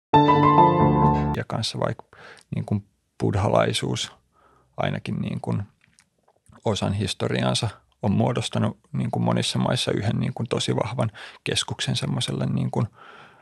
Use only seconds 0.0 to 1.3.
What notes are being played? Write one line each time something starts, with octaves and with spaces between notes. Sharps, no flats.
D3 A5
B5
D3
C6
F3 A5
D2
D2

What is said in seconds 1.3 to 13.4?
ja kanssa vaikka niin kuin buddhalaisuus ainakin niin kuin osan historiansa– on muodostanut niin kuin monissa maissa yhden niin kuin tosi vahvan keskuksen semmoiselle niin kuin,